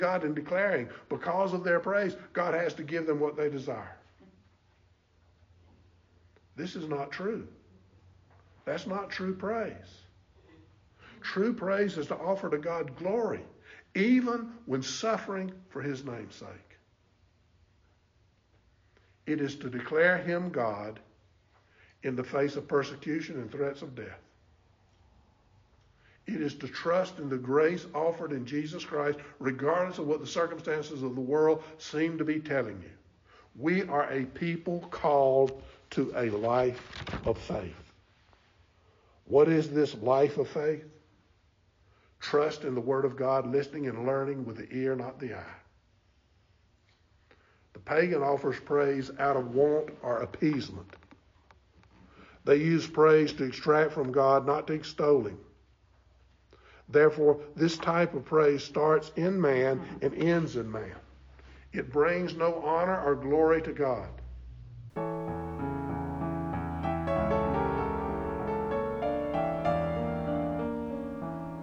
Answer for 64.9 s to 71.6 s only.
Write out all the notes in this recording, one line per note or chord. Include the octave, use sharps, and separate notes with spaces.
E3 A4 C#5
E2
C#3
E2
E3
E2
E3 E5 G5
C#5 E5
C#2
A4 C#5
C#3
G4 A#4
C#2 A4
G4
E3
A4
C#2
A4
A#3 A4 C#5
D4 D5 F5
E3 E5 G5
E2 D5 F5
A#3
D4
A#3
C#4
E3